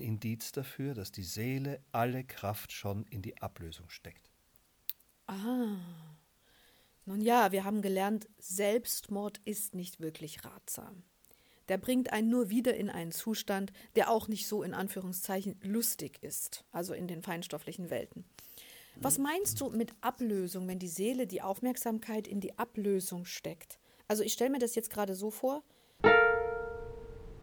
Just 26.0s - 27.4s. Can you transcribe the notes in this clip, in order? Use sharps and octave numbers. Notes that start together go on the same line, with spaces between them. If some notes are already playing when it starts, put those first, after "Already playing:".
A4 A#4 F5